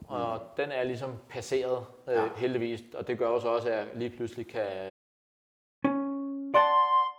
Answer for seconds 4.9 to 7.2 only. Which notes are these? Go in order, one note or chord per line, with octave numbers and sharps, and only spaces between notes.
C#4
D5 F#5 A5 C6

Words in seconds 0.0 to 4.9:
Og den er ligesom passeret, øh, Ja. heldigvis. Og det gør jo så også, at jeg lige pludselig kan,